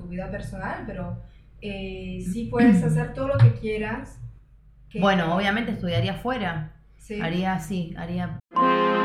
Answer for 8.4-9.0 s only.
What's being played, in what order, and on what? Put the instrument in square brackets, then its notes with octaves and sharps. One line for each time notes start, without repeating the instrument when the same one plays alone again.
[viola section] F3 G#3 C4 [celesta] C6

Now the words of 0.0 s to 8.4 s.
tu vida personal, pero eh, sí puedes hacer todo lo que quieras. Bueno, obviamente estudiaría fuera. Sí. Haría, sí, haría,